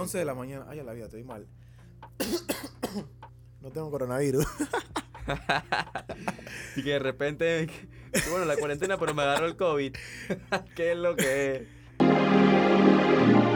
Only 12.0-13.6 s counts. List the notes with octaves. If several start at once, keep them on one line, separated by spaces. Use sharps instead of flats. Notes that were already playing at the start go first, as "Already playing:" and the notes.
Already playing: D#2 D#3 G3 C4 F4 G#4
G4
A#2 G#3 D4 F4